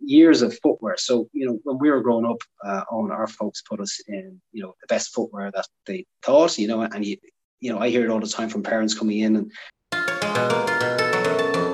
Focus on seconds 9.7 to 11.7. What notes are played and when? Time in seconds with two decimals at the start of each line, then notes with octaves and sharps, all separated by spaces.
9.92 F4
10.08 C#5
10.22 G#3
10.35 B2
10.50 A#3
10.67 F4
10.81 B2
10.98 A4
11.13 F#3
11.24 F#2
11.39 A5
11.54 F2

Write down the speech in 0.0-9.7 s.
years of footwear. So you know when we were growing up, uh, on our folks put us in you know the best footwear that they thought. You know, and you you know I hear it all the time from parents coming in and